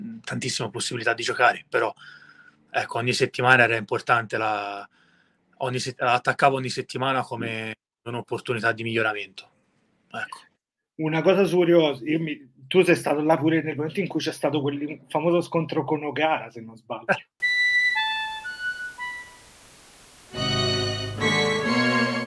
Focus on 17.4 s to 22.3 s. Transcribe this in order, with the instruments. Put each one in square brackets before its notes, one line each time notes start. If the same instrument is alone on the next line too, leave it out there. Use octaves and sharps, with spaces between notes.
[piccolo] B6
A5
F#6
B5
[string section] G#1 C3 F#4 D#5 F#6
D#2 D3 G#3 C#6 B6
B2 A#3 C#5 C6 C#7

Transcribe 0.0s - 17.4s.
tantissime possibilità di giocare, però ecco, ogni settimana era importante, la, ogni, attaccavo ogni settimana come un'opportunità di miglioramento. Ecco. Una cosa curiosa, mi, tu sei stato là pure nel momento in cui c'è stato quel famoso scontro con Ogara, se non sbaglio.